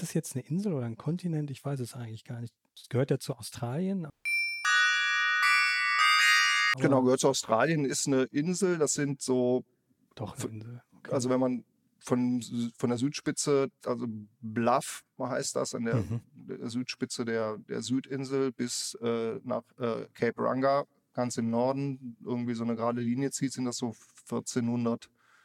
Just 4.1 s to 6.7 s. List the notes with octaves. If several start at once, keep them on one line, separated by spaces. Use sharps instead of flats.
D7
D6 D#6 F#6 G#6 A#6
D6 B6 C#7 D7
D#6 G6 C7
D#6 G#6 A#6 C7 D#7 F7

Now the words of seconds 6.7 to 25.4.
genau, gehört zu Australien, ist eine Insel. Das sind so. Doch eine Insel. Okay. Also wenn man von, von der Südspitze, also Bluff heißt das, an der, mhm. Südspitze der, der Südinsel bis äh, nach äh, Cape Ranga, ganz im Norden, irgendwie so eine gerade Linie zieht, sind das so 1400